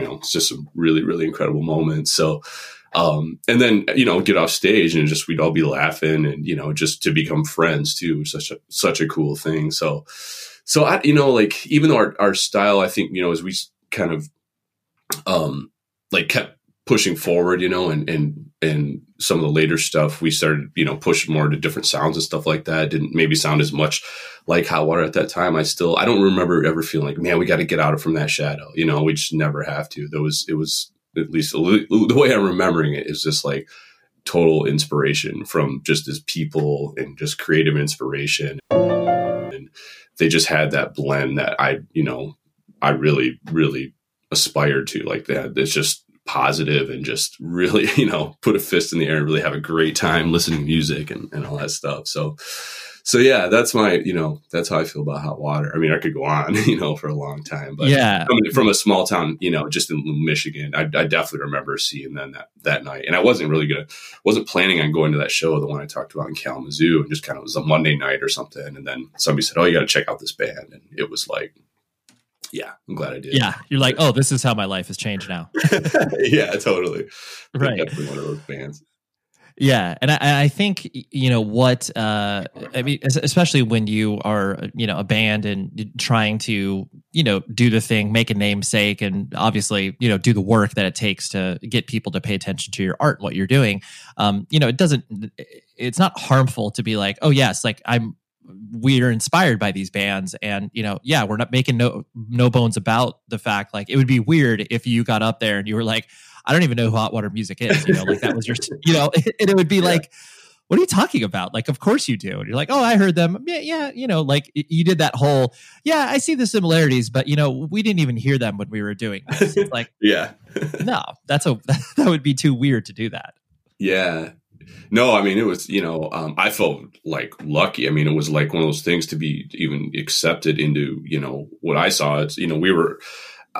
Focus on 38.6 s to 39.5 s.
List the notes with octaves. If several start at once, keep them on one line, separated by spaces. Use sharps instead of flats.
A2 F3 C#5
D5
F5
D5